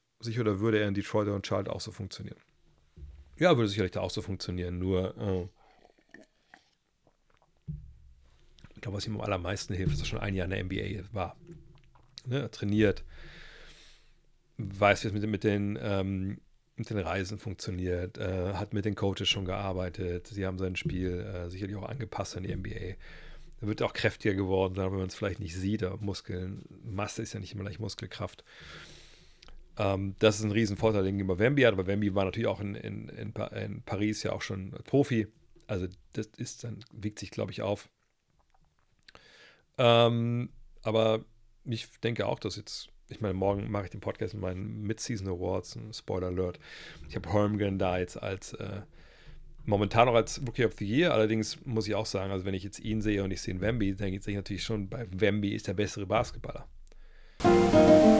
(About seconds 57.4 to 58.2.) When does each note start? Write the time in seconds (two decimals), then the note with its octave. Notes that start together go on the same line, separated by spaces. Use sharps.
57.44 G2 F3 A#3 F4
57.73 G2 F3 A#3 D#4
57.88 D#4
58.01 A3 C4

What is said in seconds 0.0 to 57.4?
sich oder würde er in Detroit und Charlotte auch so funktionieren? Ja, würde sicherlich da auch so funktionieren, nur äh, ich glaube, was ihm am allermeisten hilft, ist, dass er schon ein Jahr in der NBA war. Ne, trainiert, weiß, wie es mit, mit, den, ähm, mit den Reisen funktioniert, äh, hat mit den Coaches schon gearbeitet. Sie haben sein Spiel äh, sicherlich auch angepasst an die NBA. Er wird auch kräftiger geworden, wenn man es vielleicht nicht sieht, aber Muskeln, Masse ist ja nicht immer gleich Muskelkraft. Ähm, das ist ein Riesenvorteil gegenüber Wemby, aber Wemby war natürlich auch in, in, in, in Paris ja auch schon Profi. Also das ist dann, wiegt sich, glaube ich, auf. Ähm, aber ich denke auch, dass jetzt, ich meine, morgen mache ich den Podcast mit meinen Mid-Season Awards, ein Spoiler Alert. Ich habe Holmgren da jetzt als äh, momentan noch als Rookie of the Year. Allerdings muss ich auch sagen, also wenn ich jetzt ihn sehe und ich sehe einen Wemby, dann sehe ich natürlich schon, bei Wemby ist der bessere Basketballer.